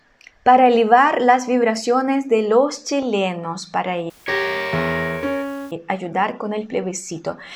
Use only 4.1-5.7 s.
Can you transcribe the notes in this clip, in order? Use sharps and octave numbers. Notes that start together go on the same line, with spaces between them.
G4 A#4 C#5
E2
C#4